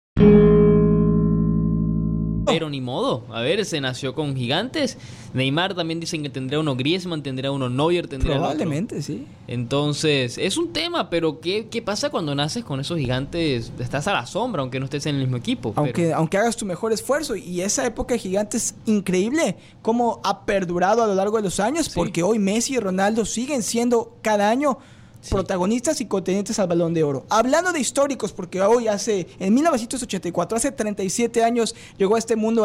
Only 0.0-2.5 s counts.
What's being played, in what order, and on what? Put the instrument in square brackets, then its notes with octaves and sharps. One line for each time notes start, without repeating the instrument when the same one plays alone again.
[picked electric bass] A1 G#3